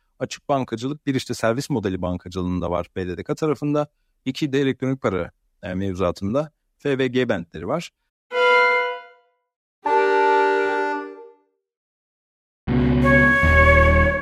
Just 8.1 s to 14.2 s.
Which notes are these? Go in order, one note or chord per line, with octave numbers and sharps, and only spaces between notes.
B4 F5
D4 G4 A#4 A5
C#2 B2
C#5
D#1 D#2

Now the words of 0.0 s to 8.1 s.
açık bankacılık bir işte servis modeli bankacılığında var BDDK tarafında. iki de elektronik para e, mevzuatında FVG bentleri var.